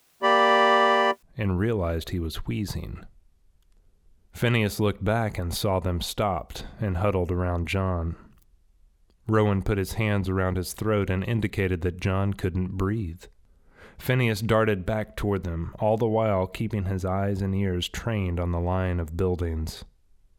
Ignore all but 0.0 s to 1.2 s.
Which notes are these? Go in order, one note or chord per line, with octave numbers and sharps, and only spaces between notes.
A#3 G4 D5 B5